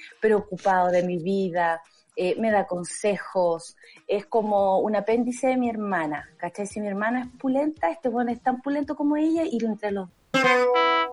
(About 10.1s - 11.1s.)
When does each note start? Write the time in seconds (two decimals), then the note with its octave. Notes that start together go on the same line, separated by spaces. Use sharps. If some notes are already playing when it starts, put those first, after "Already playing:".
10.34 C4
10.43 B3 C5
10.74 E4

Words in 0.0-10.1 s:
preocupado de mi vida, eh, me da consejos, es como un apéndice de mi hermana, ¿cachai? Si mi hermana es pulenta, este weón es tan pulento como ella y entre los